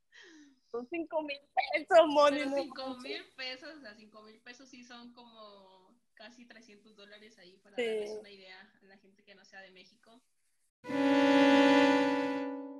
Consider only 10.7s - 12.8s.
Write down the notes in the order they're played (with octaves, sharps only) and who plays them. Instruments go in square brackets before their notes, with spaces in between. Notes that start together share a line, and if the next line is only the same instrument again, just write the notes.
[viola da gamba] C#4 D4 B4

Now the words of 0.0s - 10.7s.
Son cinco mil pesos, Moni. cinco mil pesos, o sea, cinco mil pesos sí son como casi 300 dólares ahí para darles una idea a la gente que no sea de México.